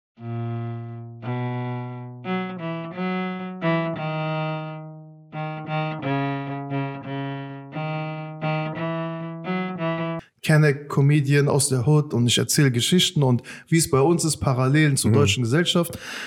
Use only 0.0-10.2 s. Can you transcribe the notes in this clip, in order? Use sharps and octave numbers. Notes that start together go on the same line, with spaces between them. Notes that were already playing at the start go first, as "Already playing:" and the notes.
A#2
B2
F#3
E3
F#3
E3
D#3
D#3
D#3
C#3
C#3
C#3
D#3
D#3
E3
F#3
E3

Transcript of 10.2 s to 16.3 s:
Kenneck, Comedian aus der Hood und ich erzähle Geschichten und wie es bei uns ist, Parallelen zur mhm. deutschen Gesellschaft.